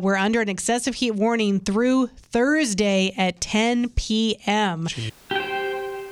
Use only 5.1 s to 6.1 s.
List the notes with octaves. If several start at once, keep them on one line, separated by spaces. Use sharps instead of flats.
G4 C5 G5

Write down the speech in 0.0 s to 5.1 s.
We're under an excessive heat warning through Thursday at 10 p.m.